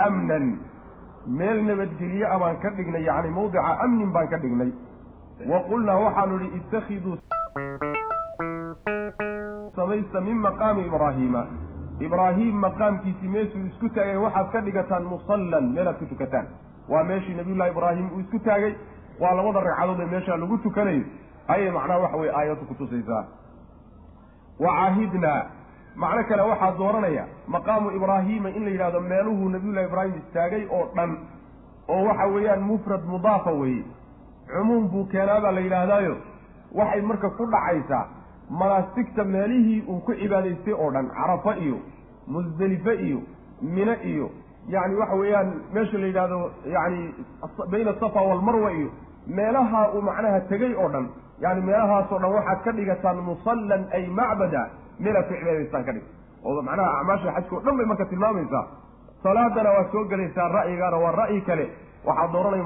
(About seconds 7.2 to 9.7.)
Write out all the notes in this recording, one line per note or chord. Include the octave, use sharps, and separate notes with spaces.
E5
C#3
D3
A4
E5
E3
G#3
G#3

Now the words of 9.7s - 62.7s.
samaysta min maqaami ibraahiima ibraahiim maqaamkiisii meeshuu isku taagay waxaad ka dhigataan musallan meelaad ku tukataan. Waa meeshii nabiyullahi ibraahim uu isku taagay. Waa labada ragcadood ee meeshaa lagu tukanayo ayay macnaha waxa weye aayaddu kutusaysaa wa caahidnaa macno kale waxaa dooranaya maqaamu ibraahiima in la yidhahdo meeluhuu nabiyullahi ibraahim istaagay oo dhan oo waxa weeyaan mufrad mudaafa weeye. Cumuum buu keenaa baa la yidhaahdaayo. Waxay marka ku dhacaysaa manaasigta meelihii uu ku cibaadaystay oo dhan carafa iyo musdelife iyo mine iyo yacni waxa weeyaan meesha la yidhahdo yacni bayna asafa walmarwa iyo meelaha uu macnaha tegey oo dhan yani meelahaasoo dhan waxaad ka dhigataan musallan ay macbada meelaad ku cibaadaystaan ka dhig. Oo macnaha acmaasha xajka o dhan bay marka tilmaamaysaa salaadana waad soo gelaysaa ra'yigaana waa ra'yi kale. Waxaa dooranaya